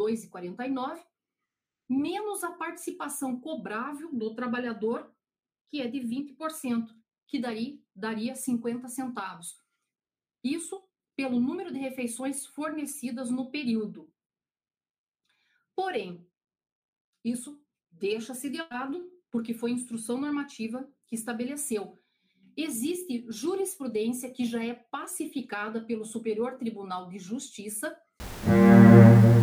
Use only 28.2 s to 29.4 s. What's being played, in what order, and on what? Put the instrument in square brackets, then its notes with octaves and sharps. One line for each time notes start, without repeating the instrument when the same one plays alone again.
[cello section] A#2 G3